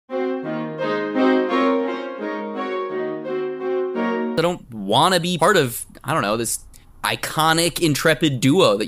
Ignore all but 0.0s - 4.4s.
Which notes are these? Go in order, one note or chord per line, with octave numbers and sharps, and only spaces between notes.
C4 F#4 C5
D#3 A#3 F4
G#3 D#4 G#4 C5
C4 D#4 F#4 C5
C4 F4 A#4 C#5
C#4 F4 C5
G#3 D#4 A#4 C#5
C4 F#4 A#4 C#5
D#3 A#3 D#4 F#4
C4 F#4 C5
C4 F#4 C5
F#3 A#3 D#4 A#4 C#5